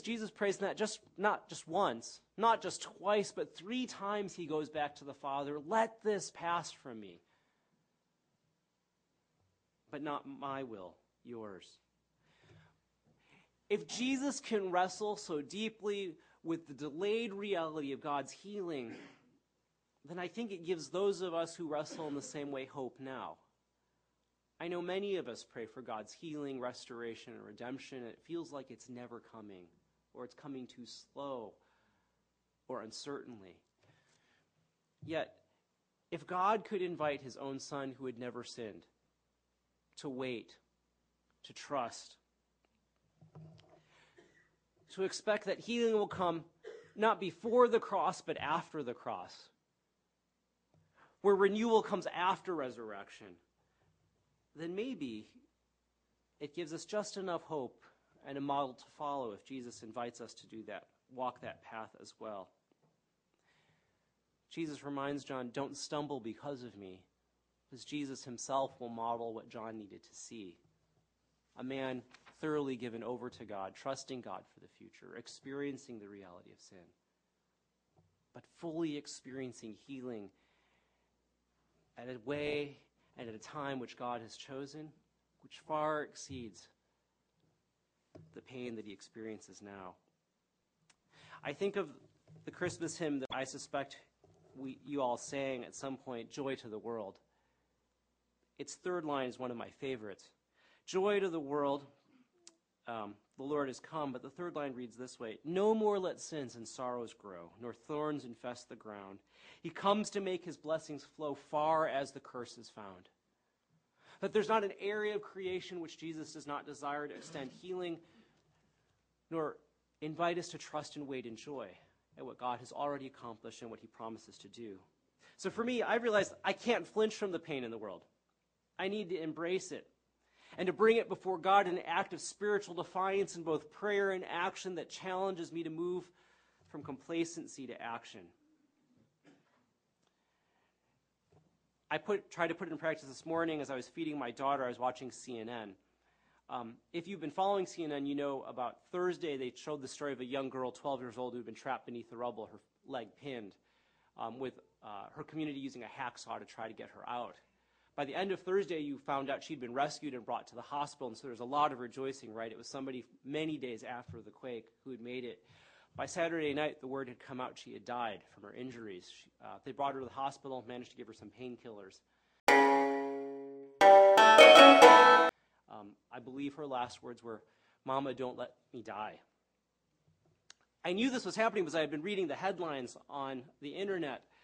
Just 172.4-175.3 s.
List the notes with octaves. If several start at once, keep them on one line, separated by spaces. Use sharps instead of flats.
C#3
G3
A3
F#4 C#5 D#5
C#4 F#4 E5
E3 A3 B3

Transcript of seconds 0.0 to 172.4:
Jesus prays that just not just once, not just twice, but three times he goes back to the Father, let this pass from me. But not my will, yours. If Jesus can wrestle so deeply with the delayed reality of God's healing, then I think it gives those of us who wrestle in the same way hope now. I know many of us pray for God's healing, restoration, and redemption, and it feels like it's never coming, or it's coming too slow, or uncertainly. Yet, if God could invite his own son who had never sinned to wait, to trust, to expect that healing will come not before the cross, but after the cross, where renewal comes after resurrection then maybe it gives us just enough hope and a model to follow if Jesus invites us to do that, walk that path as well. Jesus reminds John, don't stumble because of me, because Jesus himself will model what John needed to see. A man thoroughly given over to God, trusting God for the future, experiencing the reality of sin, but fully experiencing healing at a way and at a time which God has chosen, which far exceeds the pain that he experiences now. I think of the Christmas hymn that I suspect we, you all sang at some point, Joy to the World. Its third line is one of my favorites. Joy to the world, um, the Lord has come. But the third line reads this way No more let sins and sorrows grow, nor thorns infest the ground. He comes to make his blessings flow far as the curse is found. That there's not an area of creation which Jesus does not desire to extend healing, nor invite us to trust and wait in joy at what God has already accomplished and what he promises to do. So for me, I realized I can't flinch from the pain in the world. I need to embrace it and to bring it before God in an act of spiritual defiance in both prayer and action that challenges me to move from complacency to action. I put, tried to put it in practice this morning as I was feeding my daughter. I was watching CNN. Um, if you've been following CNN, you know about Thursday they showed the story of a young girl, 12 years old, who had been trapped beneath the rubble, her leg pinned, um, with uh, her community using a hacksaw to try to get her out. By the end of Thursday, you found out she'd been rescued and brought to the hospital, and so there was a lot of rejoicing, right? It was somebody many days after the quake who had made it. By Saturday night, the word had come out she had died from her injuries. She, uh, they brought her to the hospital, managed to give her some painkillers.